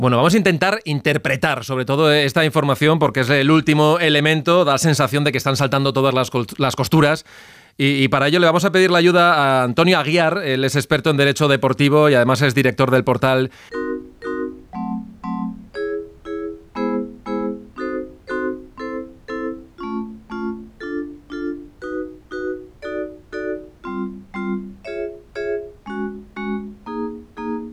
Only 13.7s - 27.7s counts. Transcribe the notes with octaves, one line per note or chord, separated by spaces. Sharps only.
C4 D#4 F#4 A#4
C4 D#4 F#4 A#4
F#3 A3 C4
F#3 A3 C4
E4 G#4 C#5
E4 G#4 C#5
G#3 B3 E4 G#4 C5
G#3 B3 E4 G#4 C5
C4 D#4 F#4 A4 C5
C4 D#4 F#4 A4 C5
C4 E4 A4 C5
C4 E4 A4 C5
A3 C#4 F4
A3 C#4 F4
D4 F4 A4
D4 F4 A4
D#4 F#4 B4
D#4 F#4 B4
D#4 F#4 A4 D5
D#4 F#4 A4 D5
G3 C4 F4
G3 C4 F4
F4 G#4 C#5 E5
F4 G#4 C#5 E5
G#3 C#4 F#4
G#3 C#4 F#4
A#3 D#4 G#4
A#3 D#4 G#4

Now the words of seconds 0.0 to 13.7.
Bueno, vamos a intentar interpretar sobre todo esta información porque es el último elemento, da sensación de que están saltando todas las, las costuras y, para ello le vamos a pedir la ayuda a Antonio Aguiar, él es experto en Derecho Deportivo y además es director del portal